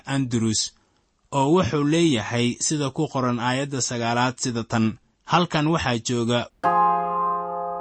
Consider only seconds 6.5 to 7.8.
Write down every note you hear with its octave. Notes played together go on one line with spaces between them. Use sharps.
F3 G#4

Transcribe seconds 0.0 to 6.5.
andrus oo wuxuu leeyahay sida ku qoran aayadda sagaalaad sida tan. Halkan waxaa jooga